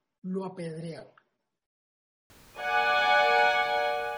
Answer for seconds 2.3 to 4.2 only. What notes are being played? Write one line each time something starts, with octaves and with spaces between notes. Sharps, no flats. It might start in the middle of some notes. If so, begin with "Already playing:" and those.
A#4 D5 F#5 G#5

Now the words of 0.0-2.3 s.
lo apedrean.